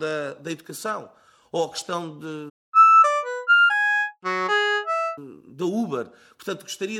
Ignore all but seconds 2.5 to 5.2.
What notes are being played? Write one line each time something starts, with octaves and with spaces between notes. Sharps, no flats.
E6
D5
B4
F6
G#5
F#3
G#4
E5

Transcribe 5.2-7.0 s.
da Uber. Portanto, gostaria